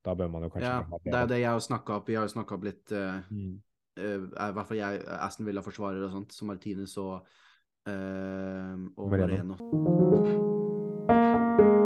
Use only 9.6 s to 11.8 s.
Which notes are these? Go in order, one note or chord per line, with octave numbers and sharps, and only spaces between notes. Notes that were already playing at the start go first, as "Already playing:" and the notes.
Already playing: A#3
D#3
F3
F#3
G#3
A#3
A#3
G#3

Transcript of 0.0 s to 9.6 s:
Da bør man jo kanskje Ja, ha det er det jeg har snakka opp. Vi har jo snakka opp litt uh, Mm. uh, I hvert fall jeg, Aston Villa-forsvarer og sånt, som Martinez og, eh, og Moreno. Moreno.